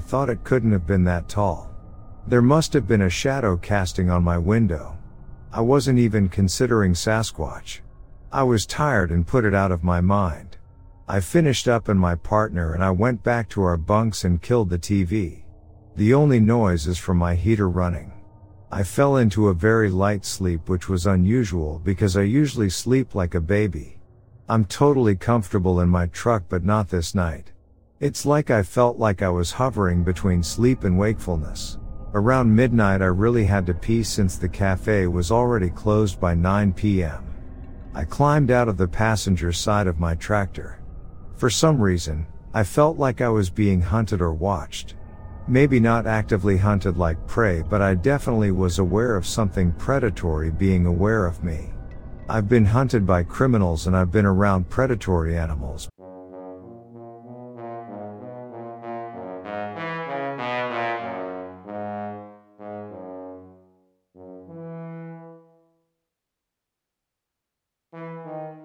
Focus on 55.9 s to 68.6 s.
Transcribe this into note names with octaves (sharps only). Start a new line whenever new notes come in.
F#2
F#2
A#2
A#2
B2
A#2
G#2
B2
A#2
A#2
F#2
G#2
E3
C#3
B2
A#2
F#2
G#2
G#2
F#2
F#2
E3
E3
D#3